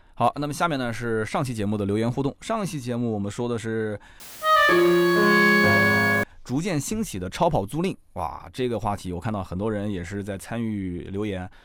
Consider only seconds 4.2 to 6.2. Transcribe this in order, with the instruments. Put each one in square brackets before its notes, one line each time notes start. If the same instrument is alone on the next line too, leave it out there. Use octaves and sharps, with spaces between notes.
[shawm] D#5
D5
[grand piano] F3 [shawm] C#5
[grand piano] G#3
G#1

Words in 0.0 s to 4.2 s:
好，那么下面呢是上期节目的留言互动。上期节目我们说的是